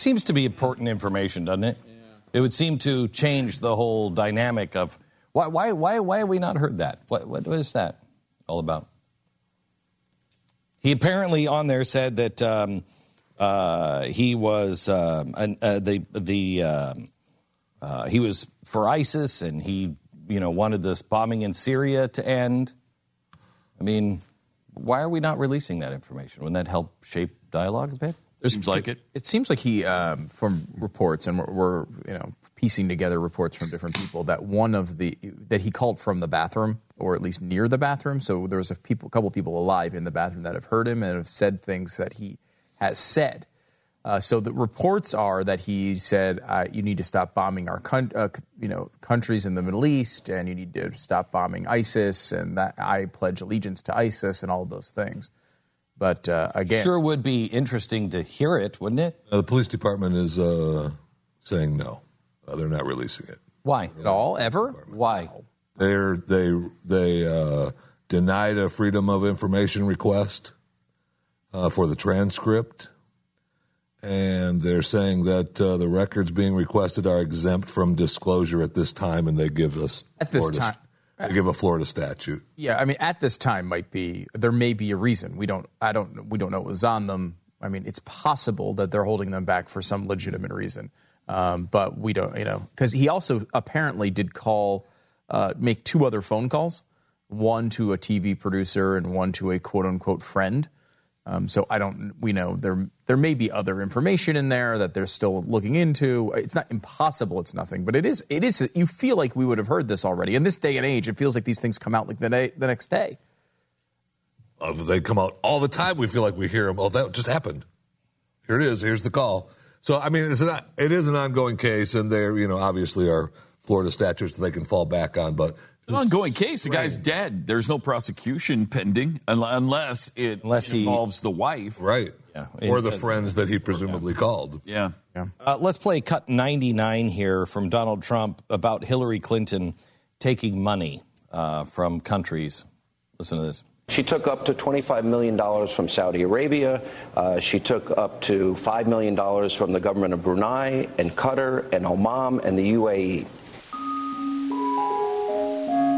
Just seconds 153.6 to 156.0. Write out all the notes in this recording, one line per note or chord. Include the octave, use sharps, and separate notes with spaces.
C#4 D#6
C#4
G#4 B5
G#5
G#4
F#5
C#4 D#5
C#4 F5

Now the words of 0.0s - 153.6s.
seems to be important information, doesn't it? It would seem to change the whole dynamic of why, why, why, why have we not heard that? What, what, what is that all about? He apparently on there said that um, uh, he was um, an, uh, the the um, uh, he was for ISIS and he you know wanted this bombing in Syria to end. I mean, why are we not releasing that information? Wouldn't that help shape dialogue a bit? Seems like it. It seems like he, um, from reports, and we're, we're you know piecing together reports from different people that one of the that he called from the bathroom or at least near the bathroom. So there was a people, couple people alive in the bathroom that have heard him and have said things that he has said. Uh, so the reports are that he said, uh, "You need to stop bombing our, coun- uh, you know, countries in the Middle East, and you need to stop bombing ISIS, and that I pledge allegiance to ISIS, and all of those things." But uh, again, Sure would be interesting to hear it, wouldn't it? Uh, the police department is uh, saying no. Uh, they're not releasing it. Why? at all, ever? Why? They're, they they uh, denied a freedom of information request uh, for the transcript, and they're saying that uh, the records being requested are exempt from disclosure at this time, and they give us At this Florida, time. They give a Florida statute. Yeah, I mean, at this time might be there may be a reason we don't. I don't. We don't know what was on them. I mean, it's possible that they're holding them back for some legitimate reason, um, but we don't. You know, because he also apparently did call, uh, make two other phone calls, one to a TV producer and one to a quote unquote friend. Um, so I don't. We know there there may be other information in there that they're still looking into. It's not impossible. It's nothing, but it is. It is. You feel like we would have heard this already. In this day and age, it feels like these things come out like the day, the next day. Uh, they come out all the time. We feel like we hear them. Oh, that just happened. Here it is. Here's the call. So I mean, it's an, it is an ongoing case, and there, you know, obviously are Florida statutes that they can fall back on. But An ongoing case. The guy's dead. There's no prosecution pending unless it Unless he- involves the wife. right, Yeah. or the And- friends that he presumably called. Yeah. Yeah. Uh, let's play cut 99 here from Donald Trump about Hillary Clinton taking money uh, from countries. Listen to this. She took up to $25 million from Saudi Arabia. Uh, she took up to $5 million from the government of Brunei and Qatar and Oman and the UAE.